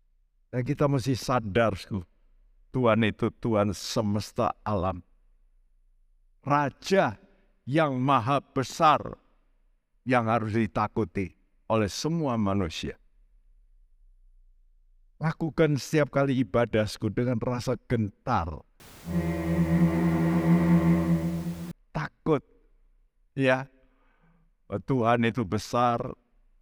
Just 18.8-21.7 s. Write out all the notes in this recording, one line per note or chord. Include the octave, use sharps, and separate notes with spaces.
E2 F3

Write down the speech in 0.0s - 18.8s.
Dan kita mesti sadar, Tuhan itu Tuhan semesta alam. Raja yang maha besar yang harus ditakuti oleh semua manusia. Lakukan setiap kali ibadahku dengan rasa gentar,